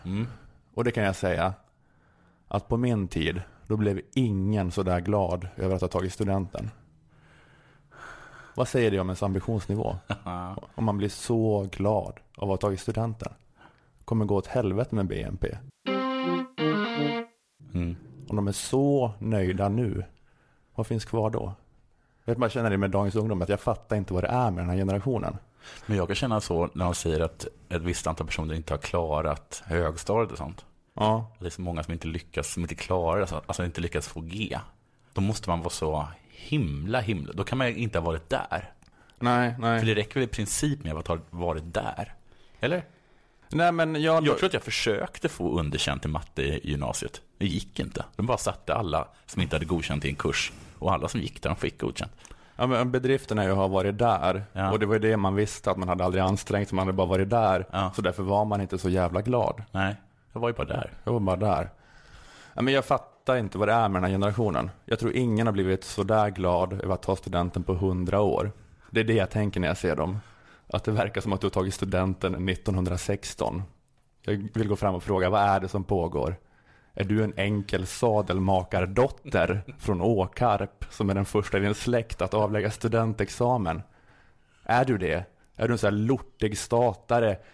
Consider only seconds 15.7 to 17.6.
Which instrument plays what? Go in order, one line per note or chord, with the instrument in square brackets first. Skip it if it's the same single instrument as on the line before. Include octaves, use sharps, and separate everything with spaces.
[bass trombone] G3 [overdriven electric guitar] C4
[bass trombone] F3
[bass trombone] D#3 [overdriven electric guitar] A#3
[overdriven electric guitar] G#3
A#3
[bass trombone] D3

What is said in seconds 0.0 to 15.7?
Mm. Och det kan jag säga att på min tid då blev ingen så där glad över att ha tagit studenten. Vad säger det om ens ambitionsnivå? Om man blir så glad av att ha tagit studenten. Kommer gå åt helvete med BNP.